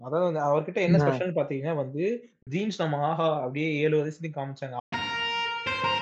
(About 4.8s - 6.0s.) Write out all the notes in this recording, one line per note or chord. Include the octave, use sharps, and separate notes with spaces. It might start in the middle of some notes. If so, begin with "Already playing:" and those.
A#4
C5
A#4